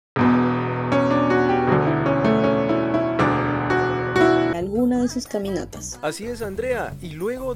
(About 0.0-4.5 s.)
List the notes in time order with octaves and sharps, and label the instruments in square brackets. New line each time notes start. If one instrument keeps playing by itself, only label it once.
[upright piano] E1 E2 B2
C#4
D4
F#4
G4
E1 D2 D3 F#4
E4
C#4
A3
C#4
E4
E4
E1 D2 D3 D4
F#4
F#4
E4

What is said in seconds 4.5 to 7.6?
alguna de sus caminatas. Así es, Andrea, y luego